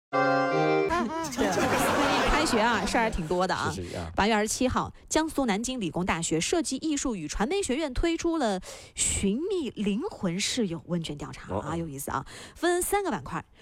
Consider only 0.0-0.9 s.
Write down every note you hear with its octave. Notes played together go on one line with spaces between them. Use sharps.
C#3 G4 C5 F5
D#3 G4 G5